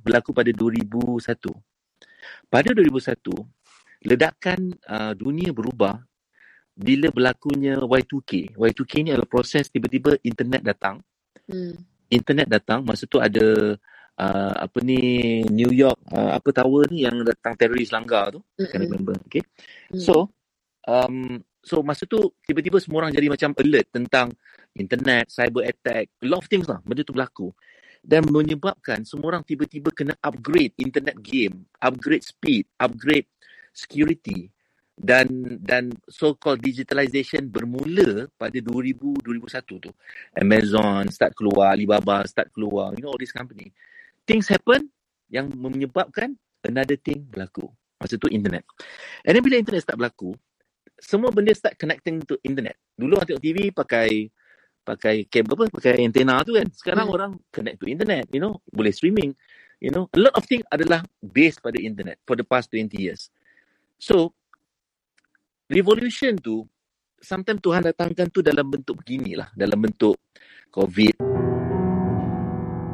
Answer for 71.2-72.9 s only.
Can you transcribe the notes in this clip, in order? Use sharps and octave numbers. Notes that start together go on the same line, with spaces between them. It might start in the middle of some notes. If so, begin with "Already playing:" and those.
Already playing: F#1 B2 G4
E2 F#4
F#3
A#1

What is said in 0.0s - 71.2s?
berlaku pada 2001. Pada 2001, ledakan uh, dunia berubah bila berlakunya Y2K. Y2K ni adalah proses tiba-tiba internet datang. Hmm. Internet datang, masa tu ada uh, apa ni New York uh, apa tower ni yang datang teroris langgar tu. Can Mm-mm. remember. Okay. Mm. So, um, so masa tu tiba-tiba semua orang jadi macam alert tentang internet, cyber attack, a lot of things lah. Benda tu berlaku. Dan menyebabkan semua orang tiba-tiba kena upgrade internet game, upgrade speed, upgrade security dan dan so-called digitalization bermula pada 2000 2001 tu. Amazon start keluar, Alibaba start keluar, you know all this company. Things happen yang menyebabkan another thing berlaku. Masa tu internet. And then bila internet start berlaku, semua benda start connecting to internet. Dulu orang tengok TV pakai pakai kabel apa, pakai antena tu kan. Sekarang Hmm. orang connect to internet, you know, boleh streaming. You know, a lot of things adalah based pada internet for the past 20 years. So, revolution tu, sometimes Tuhan datangkan tu dalam bentuk beginilah, dalam bentuk COVID